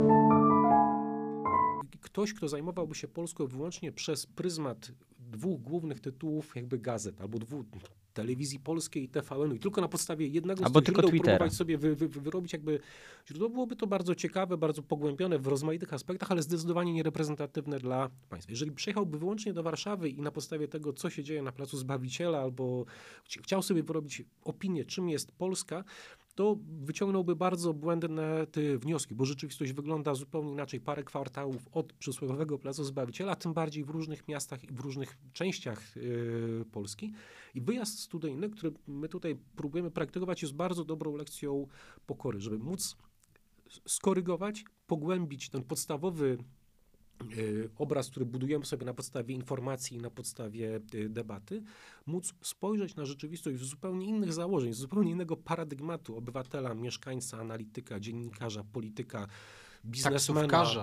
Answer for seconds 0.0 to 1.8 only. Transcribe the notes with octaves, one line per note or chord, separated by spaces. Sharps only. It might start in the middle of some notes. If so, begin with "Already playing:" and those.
Already playing: D3 A3 D4
A5
D6
B5
F5
G#5
C6
B5